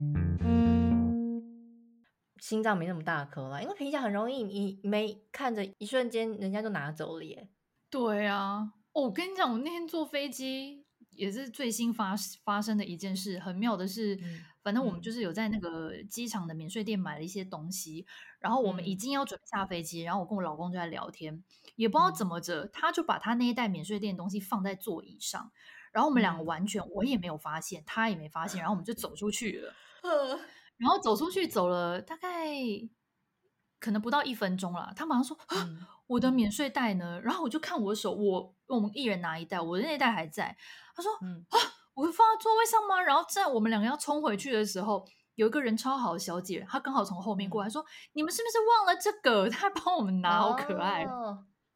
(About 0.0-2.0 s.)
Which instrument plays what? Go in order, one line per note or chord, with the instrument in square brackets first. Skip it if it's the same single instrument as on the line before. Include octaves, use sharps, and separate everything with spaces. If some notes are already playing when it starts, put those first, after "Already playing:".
Already playing: [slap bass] D3
F2
[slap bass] F2 [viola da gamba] A#3
[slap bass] F2
A#3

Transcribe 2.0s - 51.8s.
心脏没那么大颗啦，因为皮夹很容易，你没看着一瞬间，人家就拿走了耶。对啊，我跟你讲，我那天坐飞机。也是最新发发生的一件事，很妙的是，嗯、反正我们就是有在那个机场的免税店买了一些东西，嗯、然后我们已经要准备下飞机，然后我跟我老公就在聊天，也不知道怎么着，嗯、他就把他那一袋免税店的东西放在座椅上，然后我们两个完全我也没有发现，他也没发现，然后我们就走出去了，呃、然后走出去走了大概可能不到一分钟了，他马上说。嗯我的免税袋呢？然后我就看我的手，我我们一人拿一袋，我的那袋还在。他说：“嗯啊，我会放在座位上吗？”然后在我们两个要冲回去的时候，有一个人超好的小姐，她刚好从后面过来说：“嗯、你们是不是忘了这个？”她还帮我们拿，好可爱，哦、